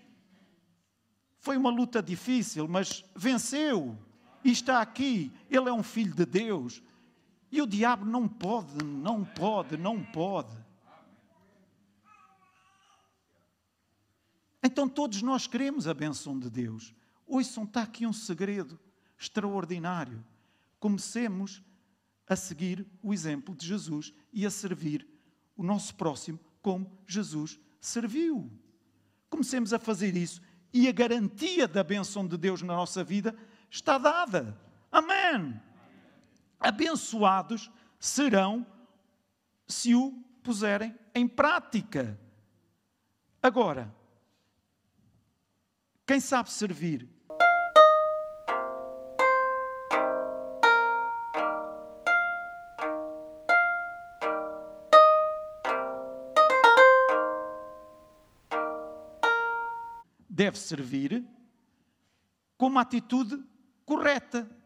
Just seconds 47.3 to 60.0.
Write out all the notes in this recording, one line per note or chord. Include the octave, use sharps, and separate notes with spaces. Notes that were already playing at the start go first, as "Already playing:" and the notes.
Already playing: D#3
F5
D#5
C3 F3 A#3
C5
C3 D#3 G3
A#4
D#3 G3 A#3
F5
D#3 A#3
F5
D#3 G3 A#3
D#5
C3 G3 A#3
D#5
C5
A#4
C5
D#3 A#3
D#3 G3 A#3
A#4